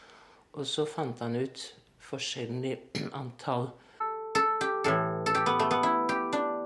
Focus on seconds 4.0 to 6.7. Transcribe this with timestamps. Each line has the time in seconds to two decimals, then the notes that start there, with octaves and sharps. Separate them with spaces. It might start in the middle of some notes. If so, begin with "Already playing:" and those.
Already playing: G4 A4
4.35 A4
4.61 G4
4.84 A2 E3 A4
5.26 A4
5.35 G4
5.46 B3
5.59 A3
5.71 B3
5.83 E4
6.09 G4
6.33 D4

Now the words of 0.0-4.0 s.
Og så fant han ut forskjellen i antall